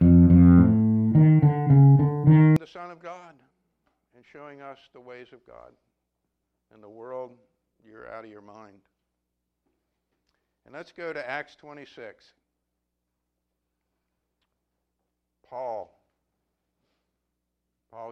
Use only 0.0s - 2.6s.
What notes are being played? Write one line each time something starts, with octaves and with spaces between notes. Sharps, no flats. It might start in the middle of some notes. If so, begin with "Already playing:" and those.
F2
F2
A2
D#3
D3
C#3
D3
D#3